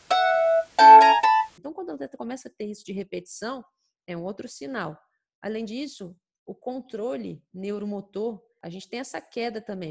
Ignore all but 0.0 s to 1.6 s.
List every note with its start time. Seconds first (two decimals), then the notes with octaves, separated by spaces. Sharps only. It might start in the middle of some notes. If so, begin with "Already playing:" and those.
0.11 E5 F#5
0.79 C#4 E4 A4 G5 A5
1.01 G#5 A#5
1.23 A5 B5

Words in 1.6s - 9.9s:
Então, quando atleta começa a ter isso de repetição, é um outro sinal. Além disso, o controle neuromotor, a gente tem essa queda também.